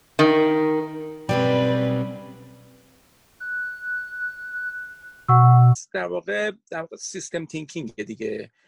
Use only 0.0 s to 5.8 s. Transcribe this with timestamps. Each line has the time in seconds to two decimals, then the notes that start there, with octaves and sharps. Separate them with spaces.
0.19 D#3
1.29 B1 G3 C4 C#4 B4 D5 G5
3.40 F#6
5.28 B2 F#5 C#6 E6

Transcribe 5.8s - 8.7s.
در واقع در واقع سیستم تینکینگ دیگه.